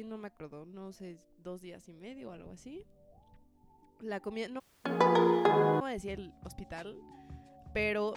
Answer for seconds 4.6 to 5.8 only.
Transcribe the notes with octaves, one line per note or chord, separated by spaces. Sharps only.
F3 A#3 C#4 F4 G#4
B4
A#4
D#3 G#3 D#4 F#4 G#4 B4